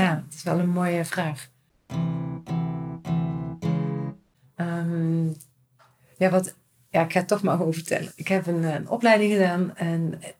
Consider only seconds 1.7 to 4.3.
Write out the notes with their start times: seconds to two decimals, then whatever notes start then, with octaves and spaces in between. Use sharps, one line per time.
1.90 D2 C3 E3
2.46 D2 C3 E3
3.05 D2 C3 E3
3.62 C#3 E3 G#3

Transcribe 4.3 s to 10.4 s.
Ehm, ja, wat, ja, ik ga het toch maar over vertellen. Ik heb een, eh, een opleiding gedaan en